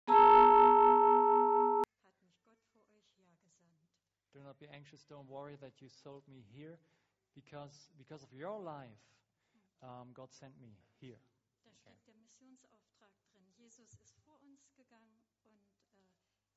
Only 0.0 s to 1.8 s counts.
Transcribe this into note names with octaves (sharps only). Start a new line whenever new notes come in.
B3 G#4 A5 A#5 E6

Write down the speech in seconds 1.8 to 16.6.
hat mich Gott vor euch hergesandt. Do not be anxious, don't worry that you sold me here, because, because of your life, um, God sent me here. Da steckt der Missionsauftrag drin. Jesus ist vor uns gegangen und äh,